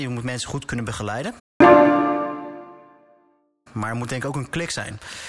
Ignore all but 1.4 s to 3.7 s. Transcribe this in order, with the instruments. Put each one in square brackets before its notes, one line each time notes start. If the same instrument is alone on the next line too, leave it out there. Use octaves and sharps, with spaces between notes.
[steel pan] D4 F4 D5